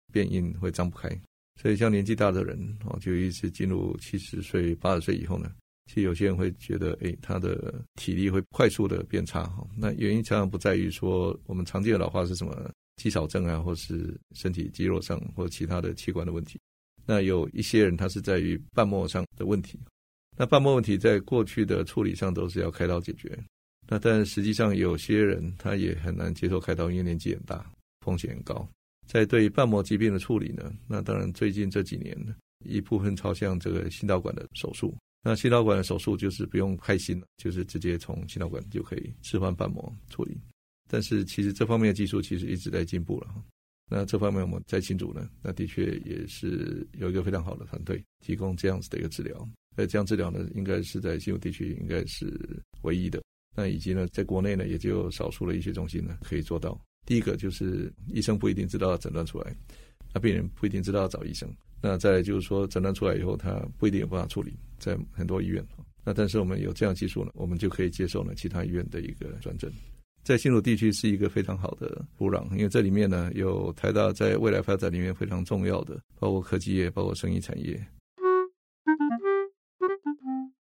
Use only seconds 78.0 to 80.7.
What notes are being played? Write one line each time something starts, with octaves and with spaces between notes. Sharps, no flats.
F#4
D#4
D4
A#3
G4
F#4
G4
D4
C4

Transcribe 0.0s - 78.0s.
变硬，会张不开。所以，像年纪大的人哦，就一直进入七十岁、八十岁以后呢。其实有些人会觉得，哎，他的体力会快速的变差哈。那原因常常不在于说我们常见的老化是什么肌少症啊，或是身体肌肉上或其他的器官的问题。那有一些人他是在于瓣膜上的问题。那瓣膜问题在过去的处理上都是要开刀解决。那但实际上有些人他也很难接受开刀，因为年纪很大，风险很高。在对瓣膜疾病的处理呢，那当然最近这几年一部分朝向这个心导管的手术。那心导管的手术就是不用开心了，就是直接从心导管就可以置换瓣膜处理。但是其实这方面的技术其实一直在进步了。那这方面我们在新竹呢，那的确也是有一个非常好的团队提供这样子的一个治疗。呃，这样治疗呢，应该是在新竹地区应该是唯一的。那以及呢，在国内呢，也就少数的医学中心呢可以做到。第一个就是医生不一定知道诊断出来，那病人不一定知道要找医生。那再来就是说，诊断出来以后，他不一定有办法处理，在很多医院。那但是我们有这样技术呢，我们就可以接受呢其他医院的一个转诊。在新竹地区是一个非常好的土壤，因为这里面呢有台大在未来发展里面非常重要的，包括科技业，包括生医产业。